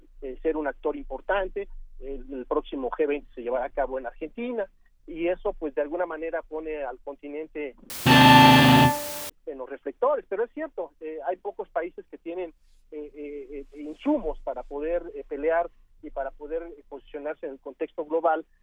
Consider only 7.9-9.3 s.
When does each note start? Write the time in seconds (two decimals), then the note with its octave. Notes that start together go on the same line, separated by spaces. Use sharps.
8.06 D#2 C3 D4 A5